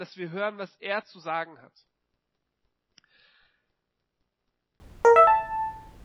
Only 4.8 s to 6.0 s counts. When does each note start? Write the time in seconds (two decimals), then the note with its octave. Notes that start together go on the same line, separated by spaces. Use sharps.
5.05 A#4
5.16 E5
5.27 A5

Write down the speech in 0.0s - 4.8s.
dass wir hören, was er zu sagen hat.